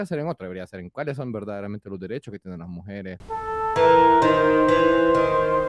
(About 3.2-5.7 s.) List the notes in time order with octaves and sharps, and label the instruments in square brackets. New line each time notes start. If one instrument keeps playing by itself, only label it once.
[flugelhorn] A4
[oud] E3 [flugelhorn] A#4
[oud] D#3 [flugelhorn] C5
[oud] E3
D#3